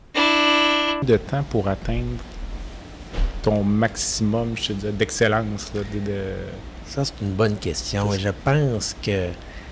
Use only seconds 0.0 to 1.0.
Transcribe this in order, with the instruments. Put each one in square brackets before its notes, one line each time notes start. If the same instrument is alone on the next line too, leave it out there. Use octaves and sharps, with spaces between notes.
[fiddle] D4 E4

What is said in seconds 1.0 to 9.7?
de temps pour atteindre ton maximum d'excellence? là, de- de- Ça, c'est une bonne question. Et je pense que